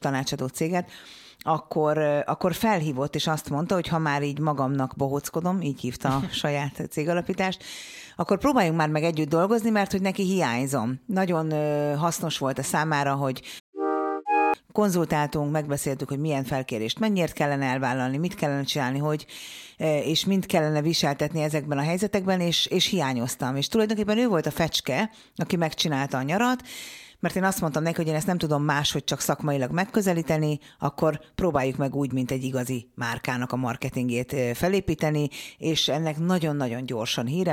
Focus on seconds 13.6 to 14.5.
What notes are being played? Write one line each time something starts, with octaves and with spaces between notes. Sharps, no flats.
D#4 G4 A#4
D#4 G4 A#4 G#5